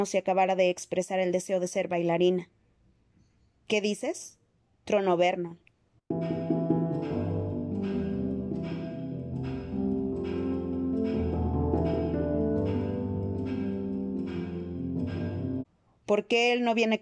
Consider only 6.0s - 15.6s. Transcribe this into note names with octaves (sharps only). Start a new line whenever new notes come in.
E3
E3
E3
E3
D3
G1
G1
G1
G3
E2
C3
C3
E3
E3
C3
F1
C2
C3
G3
G3
F2
C4
C4
C4
A3
E1
E1
D3
E3
E3
D4
A3
G2
B3
G2
G1
C4
G3
C4
C4
F2
F3
F2
C3
G1
G1
C3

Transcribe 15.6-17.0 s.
¿Por qué él no viene